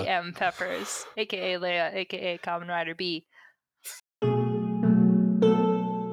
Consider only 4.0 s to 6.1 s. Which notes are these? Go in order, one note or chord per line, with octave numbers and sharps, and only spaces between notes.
B2 F#3 A3 G#4
B2 F#3 A3
B2 F#3 A3 A4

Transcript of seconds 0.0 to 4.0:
AM Peppers, aka Leia, aka Kamen Rider B.